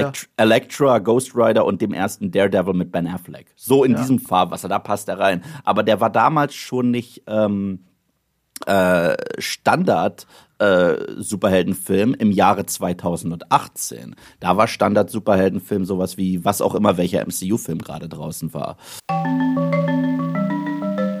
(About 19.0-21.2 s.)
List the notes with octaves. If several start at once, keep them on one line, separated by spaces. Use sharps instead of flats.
E3 G5
C4
C4
E3
E3 D5
C4
C4
E3
G3
D4
D4
G3
G3 C5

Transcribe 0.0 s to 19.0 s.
Elect Electra, Ghost Rider und dem ersten Daredevil mit Ben Affleck. So in Ja. diesem Fahrwasser, da passt er rein. Aber der war damals schon nicht ähm, äh, Standard äh, Superheldenfilm im Jahre 2018. Da war Standard Superheldenfilm sowas wie was auch immer welcher MCU-Film gerade draußen war.